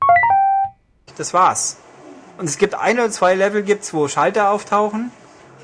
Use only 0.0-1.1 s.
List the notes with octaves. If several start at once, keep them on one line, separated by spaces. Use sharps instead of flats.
C#6
F5
B6
A#5
G5